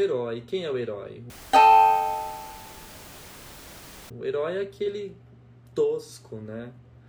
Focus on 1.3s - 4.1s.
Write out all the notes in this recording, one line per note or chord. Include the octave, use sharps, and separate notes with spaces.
A4 D#5 G5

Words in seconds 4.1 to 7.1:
O herói é aquele tosco, né?